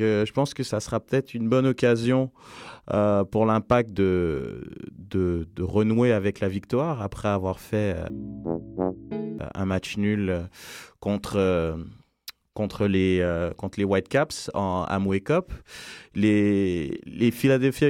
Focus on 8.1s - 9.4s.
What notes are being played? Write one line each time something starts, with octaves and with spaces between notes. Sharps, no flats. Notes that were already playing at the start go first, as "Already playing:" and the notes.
Already playing: B1 A2 G#3 C#4 E4
E2
F#2
D#3 A3 E4 G#4